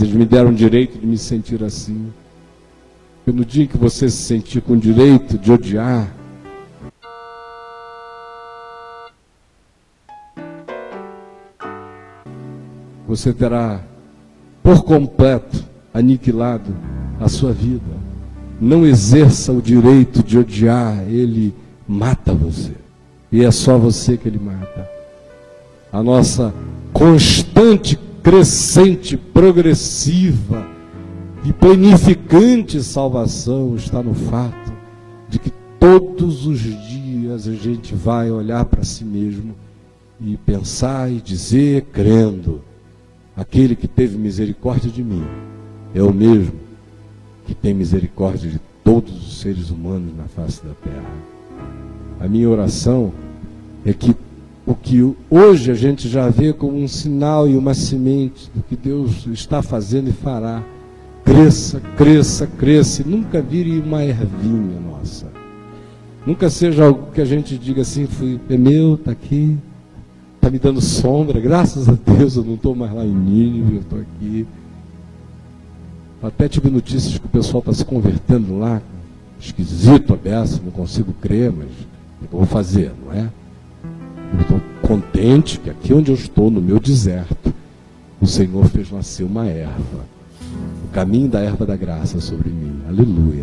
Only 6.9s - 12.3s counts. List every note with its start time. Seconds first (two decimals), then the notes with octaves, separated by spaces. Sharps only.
7.03 A#4 F5 A#5 D6 E6 F#6
10.09 G#5
10.37 E3 D4
10.68 A#3 F#4 B4 C5 D5 E5
10.92 G3 F#4 G4 A4
11.60 G2 F#4 A4 D#6 F#6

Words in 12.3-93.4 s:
você terá por completo aniquilado a sua vida. Não exerça o direito de odiar, ele mata você. E é só você que ele mata. A nossa constante, crescente, progressiva e planificante salvação está no fato de que todos os dias a gente vai olhar para si mesmo e pensar e dizer, crendo, aquele que teve misericórdia de mim é o mesmo que tem misericórdia de todos os seres humanos na face da terra. A minha oração é que o que hoje a gente já vê como um sinal e uma semente do que Deus está fazendo e fará, cresça, cresça, cresça, e nunca vire uma ervinha nossa. Nunca seja algo que a gente diga assim, fui, é meu, está aqui, está me dando sombra, graças a Deus eu não estou mais lá em Nínive, eu estou aqui. Até tive notícias que o pessoal está se convertendo lá, esquisito, aberto, não consigo crer, mas o que eu vou fazer, não é? Eu estou contente que aqui onde eu estou, no meu deserto, o Senhor fez nascer uma erva. O caminho da erva da graça sobre mim. Aleluia.